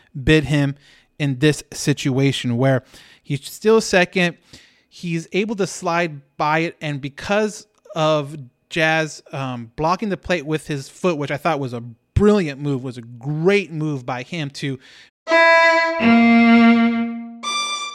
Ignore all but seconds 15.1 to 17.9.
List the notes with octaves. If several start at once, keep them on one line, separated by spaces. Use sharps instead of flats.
E4
A#3
D6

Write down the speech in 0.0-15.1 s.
bid him in this situation where he's still second. He's able to slide by it, and because of Jazz um, blocking the plate with his foot, which I thought was a brilliant move, was a great move by him to